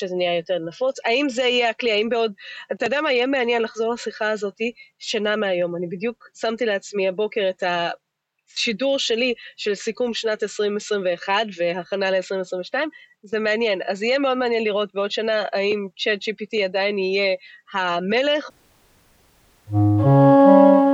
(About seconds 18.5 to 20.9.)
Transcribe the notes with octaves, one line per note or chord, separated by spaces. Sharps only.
G#2
C#3 C#4
G3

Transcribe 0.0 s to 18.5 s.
שזה נהיה יותר נפוץ. האם זה יהיה הכלי? האם בעוד... אתה יודע מה, יהיה מעניין לחזור לשיחה הזאת שנה מהיום. אני בדיוק שמתי לעצמי הבוקר את השידור שלי של סיכום שנת 2021 והכנה ל-2022, זה מעניין. אז יהיה מאוד מעניין לראות בעוד שנה האם צ'אט GPT עדיין יהיה המלך,